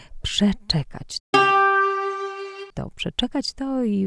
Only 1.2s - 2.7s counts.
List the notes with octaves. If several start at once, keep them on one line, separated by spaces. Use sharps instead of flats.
G4